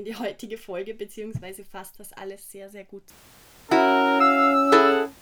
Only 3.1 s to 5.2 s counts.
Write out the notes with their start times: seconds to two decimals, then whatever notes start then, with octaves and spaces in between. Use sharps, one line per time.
3.71 C#4 E4 F#4 A#4
4.20 F5 E6
4.72 E4 G#4 A4 F#5